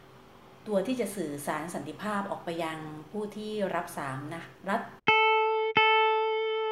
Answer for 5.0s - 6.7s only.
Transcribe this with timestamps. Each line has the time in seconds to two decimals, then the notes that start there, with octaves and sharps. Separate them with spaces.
5.08 A4
5.77 A4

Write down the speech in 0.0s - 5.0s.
ตัวที่จะสื่อสารสันติภาพออกไปยังผู้ที่รับสารนะรับ